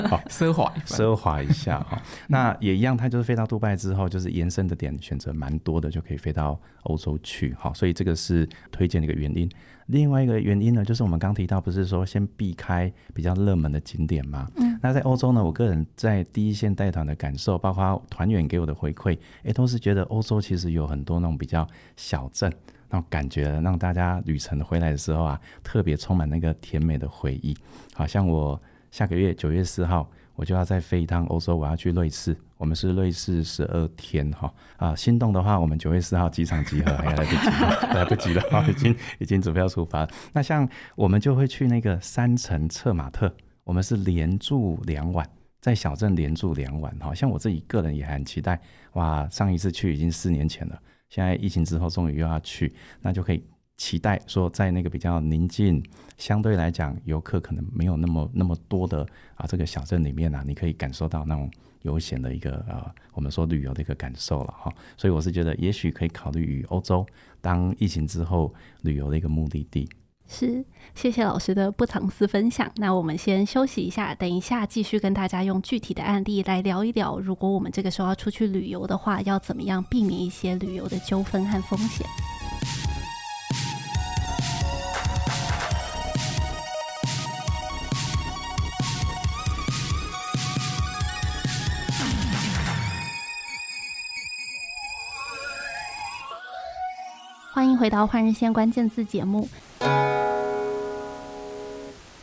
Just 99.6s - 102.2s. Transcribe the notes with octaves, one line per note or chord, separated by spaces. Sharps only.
C#3 G#3 B3